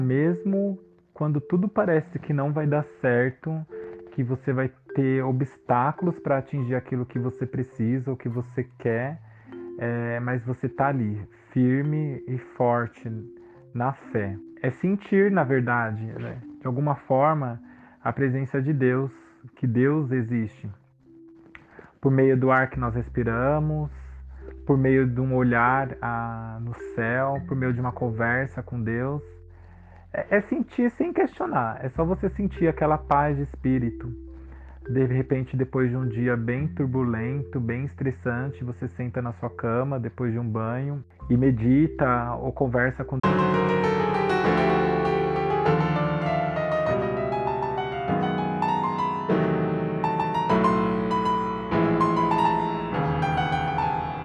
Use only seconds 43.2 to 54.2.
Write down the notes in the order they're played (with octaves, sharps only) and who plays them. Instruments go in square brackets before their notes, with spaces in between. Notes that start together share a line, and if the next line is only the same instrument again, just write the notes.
[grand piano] G#1 F#2 D3 F#3 C5
C5
A#4
A#4
A4
G#4
G4
F#4
D2 D3 F3 A3 F#4
G4
F#4
G4
G4
G#4
D#2 D3 F3 A4
A4
D5
F5
E5
D#5
D#5
C#2 B2 G3 D#5
D#5
E5
G#5
A5
A5
F#5
F5
F#2 D#3 G#3 B3 F5
F#5
G#5
A5
A#5
C6
B5
E2 C3 D#3 F#3 A3
A5
A5
A#5
B1 A2 F#3 A3 B5
C6
B5
B5
A#1 A2 E3 G#3
C6
B5
A5
A#5
A5
E1 D#2 C#3
G5
F#5
G5
G5
A5
G#5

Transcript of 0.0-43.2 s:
mesmo quando tudo parece que não vai dar certo, que você vai ter obstáculos para atingir aquilo que você precisa ou que você quer, é, mas você tá ali, firme e forte na fé. É sentir, na verdade, né? de alguma forma, a presença de Deus, que Deus existe por meio do ar que nós respiramos, por meio de um olhar ah, no céu, por meio de uma conversa com Deus. É, é sentir sem questionar, é só você sentir aquela paz de espírito. De repente, depois de um dia bem turbulento, bem estressante, você senta na sua cama depois de um banho e medita ou conversa com